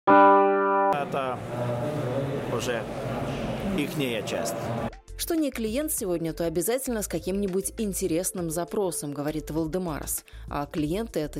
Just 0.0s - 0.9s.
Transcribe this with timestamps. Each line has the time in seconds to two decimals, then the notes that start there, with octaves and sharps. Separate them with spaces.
0.07 G3 D4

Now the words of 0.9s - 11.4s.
это уже ихняя часть. Что не клиент сегодня, то обязательно с каким-нибудь интересным запросом, говорит Валдемарс. А клиенты– это